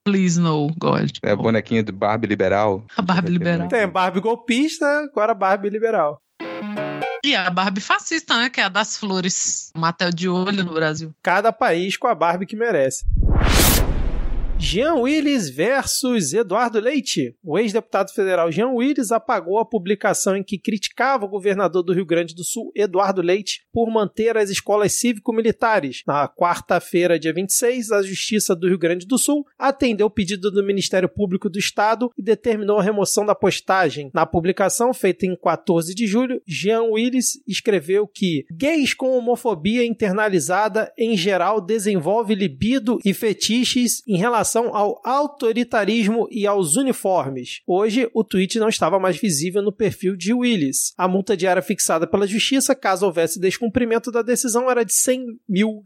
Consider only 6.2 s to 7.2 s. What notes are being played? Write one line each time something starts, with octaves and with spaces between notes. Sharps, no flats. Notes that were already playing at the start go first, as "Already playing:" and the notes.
E4 G#4 C5
G#3
D3 F#3 G#3
A#4 C5 F#5 G5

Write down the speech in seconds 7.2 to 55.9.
E a Barbie fascista, né? Que é a das flores. Matel de olho no Brasil. Cada país com a Barbie que merece. Jean Willis versus Eduardo Leite. O ex-deputado federal Jean Willis apagou a publicação em que criticava o governador do Rio Grande do Sul, Eduardo Leite, por manter as escolas cívico-militares. Na quarta-feira, dia 26, a Justiça do Rio Grande do Sul atendeu o pedido do Ministério Público do Estado e determinou a remoção da postagem. Na publicação, feita em 14 de julho, Jean Willis escreveu que gays com homofobia internalizada em geral desenvolve libido e fetiches em relação relação ao autoritarismo e aos uniformes. Hoje, o tweet não estava mais visível no perfil de Willis. A multa diária fixada pela justiça, caso houvesse descumprimento da decisão, era de 100 mil